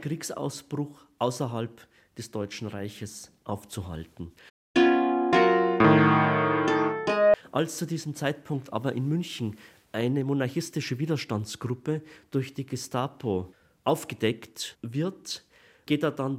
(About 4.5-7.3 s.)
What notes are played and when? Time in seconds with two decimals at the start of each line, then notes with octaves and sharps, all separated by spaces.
4.76 B3 C#4 F4
5.33 F#3 F4 A#4 F#5
5.80 A2 D#3
6.68 A4
7.07 G#3 D#5